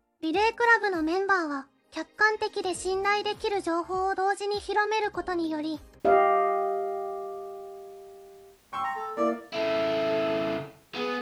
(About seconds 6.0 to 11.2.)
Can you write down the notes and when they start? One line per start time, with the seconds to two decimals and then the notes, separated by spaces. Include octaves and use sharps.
6.05 G4 D#5 F5
8.73 G5 C6 C#6 E6
8.84 A#5
8.96 A4
9.17 A#3 E4 D5
9.53 C#3 E4 A4
10.95 B3 G#4